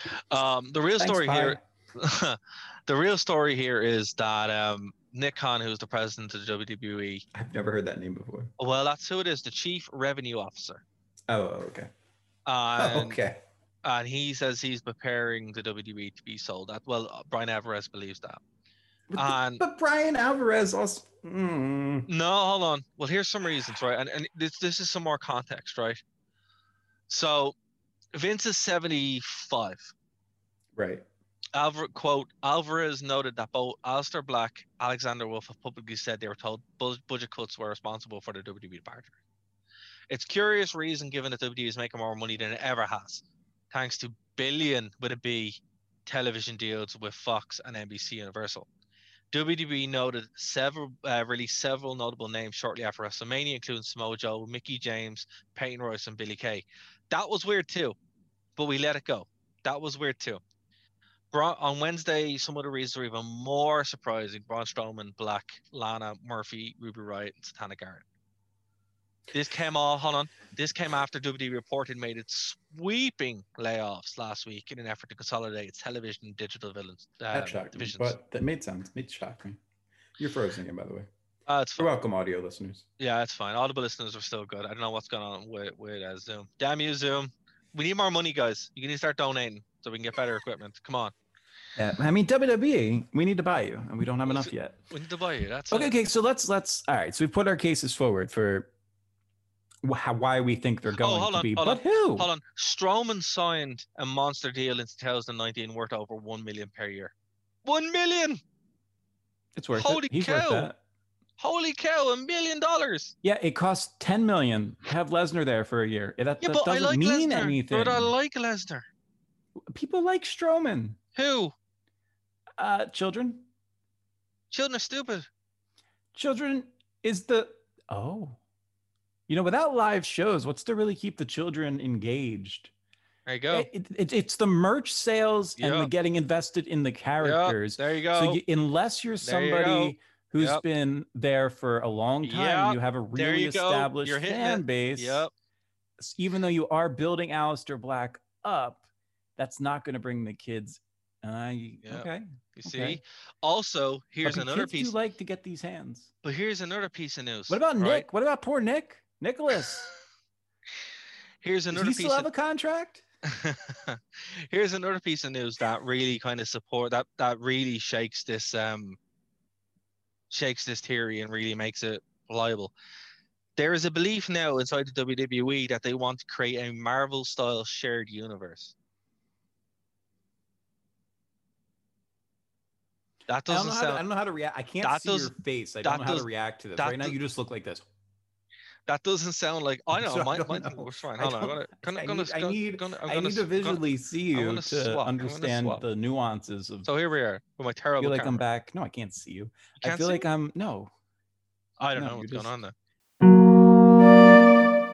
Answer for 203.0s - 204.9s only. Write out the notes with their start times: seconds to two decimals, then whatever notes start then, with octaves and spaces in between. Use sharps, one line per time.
203.22 F#3 A#3
204.04 D5